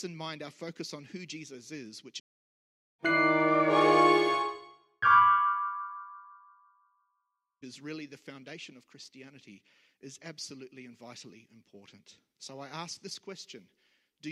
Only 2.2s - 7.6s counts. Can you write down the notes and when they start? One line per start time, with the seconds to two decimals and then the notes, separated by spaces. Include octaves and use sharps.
3.05 D#3 E4 A#4 D5 F#6 C7
3.69 F4 G#4 C#6
5.02 B5 C#6 D6 F6 G6 G#6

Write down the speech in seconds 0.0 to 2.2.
in mind, our focus on who Jesus is, which